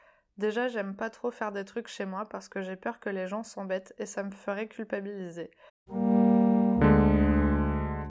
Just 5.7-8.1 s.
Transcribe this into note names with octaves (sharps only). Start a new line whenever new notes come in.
G3 A#3
D2 D3 G#3